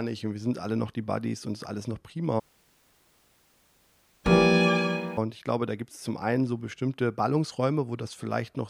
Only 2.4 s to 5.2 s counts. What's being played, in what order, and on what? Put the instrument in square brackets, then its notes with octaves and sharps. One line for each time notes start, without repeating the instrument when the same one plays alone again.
[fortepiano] E3 G3 A#3 [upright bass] F3 [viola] D5 G#5